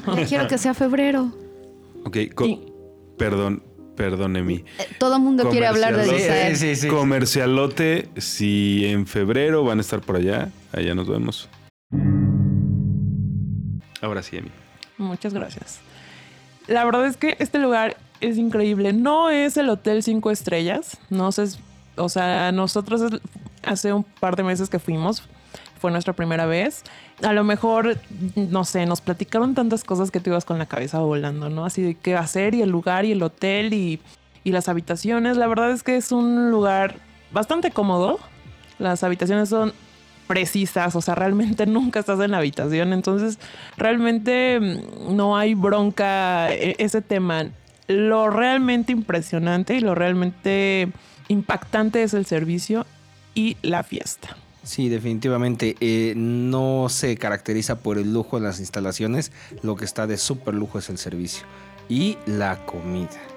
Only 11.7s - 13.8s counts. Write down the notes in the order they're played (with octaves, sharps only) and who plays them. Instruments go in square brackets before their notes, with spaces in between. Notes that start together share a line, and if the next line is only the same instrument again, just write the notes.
[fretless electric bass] G#1 G2 C#3 D4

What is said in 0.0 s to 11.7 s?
quiero que sea febrero. Ok, Y- perdón, perdón, Emi. Eh, Todo el mundo quiere hablar de. Desire. sí, sí. Comercialote, si en febrero van a estar por allá, allá nos vemos.